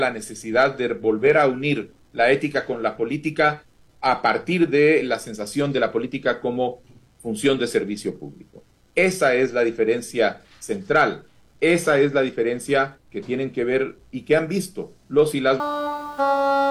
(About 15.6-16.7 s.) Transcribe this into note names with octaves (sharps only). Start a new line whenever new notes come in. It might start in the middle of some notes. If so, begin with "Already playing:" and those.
Already playing: D4
C#4